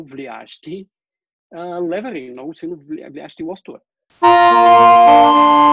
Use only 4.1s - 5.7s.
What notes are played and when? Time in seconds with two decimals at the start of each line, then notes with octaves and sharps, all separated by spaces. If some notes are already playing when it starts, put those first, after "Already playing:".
4.23 F4 A#5
4.51 A#3
4.65 C6
4.79 A#3
5.07 D4 C6
5.35 D4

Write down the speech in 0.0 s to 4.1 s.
влияещи левери, много силно влияещи лостове.